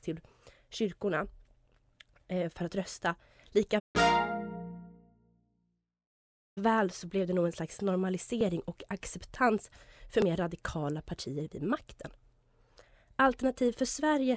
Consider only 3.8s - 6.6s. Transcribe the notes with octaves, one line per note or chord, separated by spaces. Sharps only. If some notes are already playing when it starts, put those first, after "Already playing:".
A#1 G#3 A#4 F5 A#5